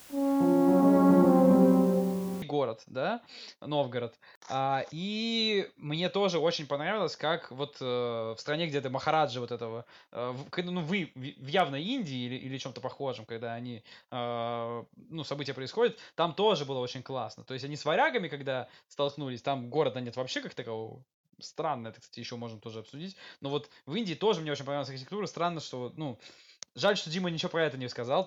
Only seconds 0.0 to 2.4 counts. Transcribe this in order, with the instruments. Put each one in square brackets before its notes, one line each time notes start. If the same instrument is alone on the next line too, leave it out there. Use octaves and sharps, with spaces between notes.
[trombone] C#4
[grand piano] F3
F#3
G#3
F#3
F3
[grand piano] F#3 [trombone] C4
[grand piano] F#3
G3